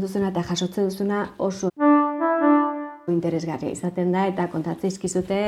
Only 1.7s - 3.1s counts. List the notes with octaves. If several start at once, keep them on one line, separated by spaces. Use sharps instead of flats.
D4
E4
D4